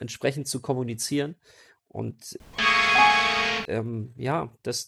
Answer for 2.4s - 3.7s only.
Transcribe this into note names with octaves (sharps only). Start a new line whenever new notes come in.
A3 A#3 G#4 C#6 D#6
F#5 G#5